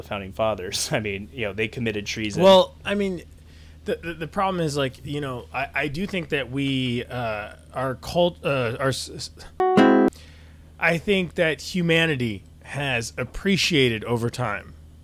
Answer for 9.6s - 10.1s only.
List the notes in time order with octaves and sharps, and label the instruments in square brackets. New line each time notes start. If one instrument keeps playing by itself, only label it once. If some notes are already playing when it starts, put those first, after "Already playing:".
Already playing: [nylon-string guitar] F#4
[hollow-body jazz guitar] G#3 C4 E4